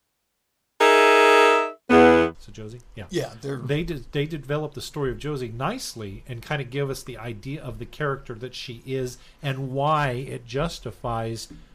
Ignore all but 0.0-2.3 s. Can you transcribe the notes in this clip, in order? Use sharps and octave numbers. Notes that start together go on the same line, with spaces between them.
D#4 G#4 A#4 E5
E2 B3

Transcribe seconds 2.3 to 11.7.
So Josie, yeah, Yeah, they did they develop the story of Josie nicely and kind of give us the idea of the character that she is and why it justifies